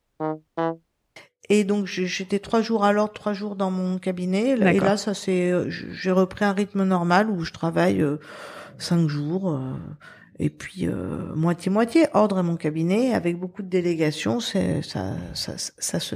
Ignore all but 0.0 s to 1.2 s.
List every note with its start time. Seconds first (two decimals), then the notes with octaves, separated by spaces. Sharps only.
0.20 D#3
0.58 E3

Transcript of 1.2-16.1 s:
et donc j'étais trois jours à l'ordre trois jours dans mon cabinet et là ça c'est euh, j'ai repris un rythme normal où je travaille euh, cinq jours euh, et puis moitié moitié ordre à mon cabinet avec beaucoup de délégations c'est ça, ça ça se